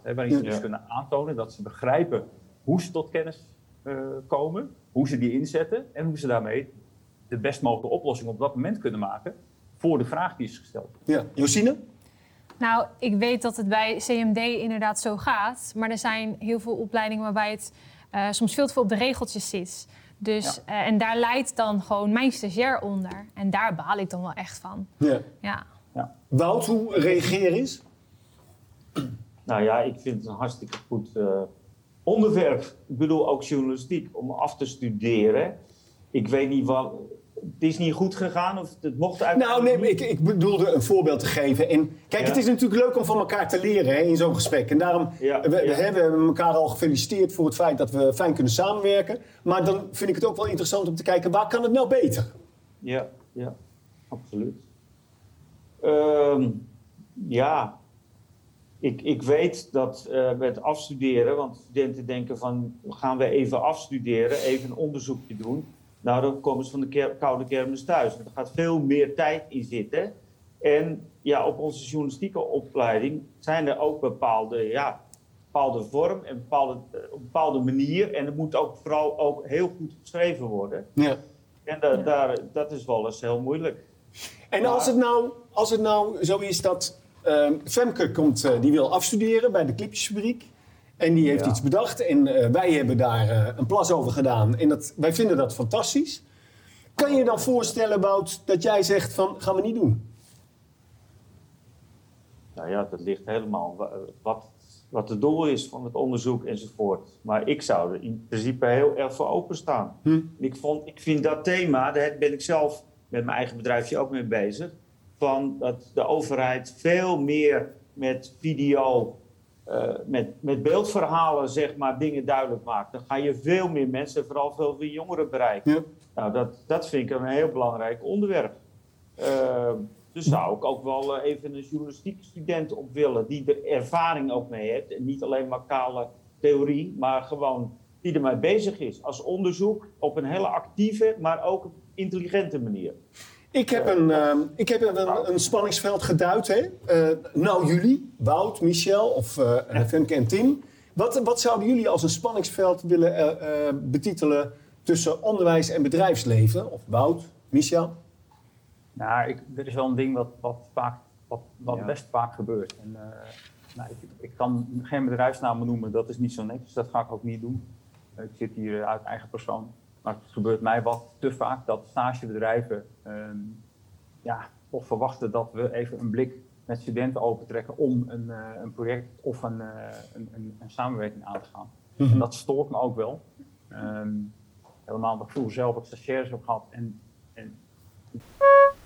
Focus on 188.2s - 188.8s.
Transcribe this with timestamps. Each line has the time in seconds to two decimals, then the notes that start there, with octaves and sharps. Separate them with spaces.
188.42 C#5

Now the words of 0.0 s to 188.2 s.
Hè, waarin ze Ja. dus kunnen aantonen dat ze begrijpen hoe ze tot kennis komen, hoe ze die inzetten en hoe ze daarmee de best mogelijke oplossing op dat moment kunnen maken voor de vraag die is gesteld. Ja, Josine? Nou, ik weet dat het bij CMD inderdaad zo gaat. Maar er zijn heel veel opleidingen waarbij het eh, soms veel te veel op de regeltjes zit. Dus, eh, en daar leidt dan gewoon mijn stagiair onder. En daar baal ik dan wel echt van. Ja. Ja. Wout, hoe reageer eens? Nou ja, ik vind het een hartstikke goed eh, onderwerp. Ik bedoel ook journalistiek, om af te studeren. Ik weet niet wat. Het is niet goed gegaan of het mocht uit. Nou, nee, ik, ik bedoelde een voorbeeld te geven. En kijk, Ja. het is natuurlijk leuk om van elkaar te leren hè, in zo'n gesprek. En daarom, Ja, we, we hebben elkaar al gefeliciteerd voor het feit dat we fijn kunnen samenwerken. Maar dan vind ik het ook wel interessant om te kijken, waar kan het nou beter? Ja, ja, absoluut. Ehm, ja, ik, ik weet dat eh met afstuderen, want studenten denken van gaan we even afstuderen, even een onderzoekje doen. Nou, dan komen ze van de ker- koude kermis thuis. Er gaat veel meer tijd in zitten. En ja, op onze journalistieke opleiding zijn er ook bepaalde, ja, bepaalde vorm en bepaalde, eh, op een bepaalde manier. En het moet ook vooral ook heel goed geschreven worden. Ja. En da- daar, dat is wel eens heel moeilijk. En als het nou, als het nou zo is dat ehm, Femke komt, eh, die wil afstuderen bij de clipjesfabriek. En die heeft Ja. iets bedacht en eh, wij hebben daar eh, een plas over gedaan. En dat, wij vinden dat fantastisch. Kan je je dan voorstellen, Wout, dat jij zegt van, gaan we niet doen? Nou ja, dat ligt helemaal wa- wat, wat het doel is van het onderzoek enzovoort. Maar ik zou er in principe heel erg voor openstaan. Hm. Ik, vond, ik vind dat thema, daar ben ik zelf met mijn eigen bedrijfje ook mee bezig. Van dat de overheid veel meer met video, eh, met, met beeldverhalen, zeg maar, dingen duidelijk maakt. Dan ga je veel meer mensen, vooral veel meer jongeren bereiken. Nou, dat, dat vind ik een heel belangrijk onderwerp. Eh, dus zou ik ook wel eh, even een journalistiek student op willen, die er ervaring ook mee heeft. En niet alleen maar kale theorie, maar gewoon die ermee bezig is. Als onderzoek op een hele actieve, maar ook intelligente manier. Ik heb een, ehm, ik heb een, een spanningsveld geduid. Hè? Eh, nou, jullie, Wout, Michel of eh Femke en Tim. Wat, wat zouden jullie als een spanningsveld willen eh, betitelen tussen onderwijs en bedrijfsleven? Of Wout, Michel? Nou, ik, er is wel een ding wat, wat, vaak, wat, wat Ja. best vaak gebeurt. En, eh, nou, ik, ik kan geen bedrijfsnamen noemen, dat is niet zo netjes, dat ga ik ook niet doen. Ik zit hier uit eigen persoon. Maar het gebeurt mij wat te vaak dat stagebedrijven ehm, ja, toch verwachten dat we even een blik met studenten opentrekken om een, eh, een project of een, eh, een, een, een samenwerking aan te gaan. Mhm. En dat stoort me ook wel. Ehm, helemaal omdat ik vroeger zelf ook stagiaires heb gehad. En, en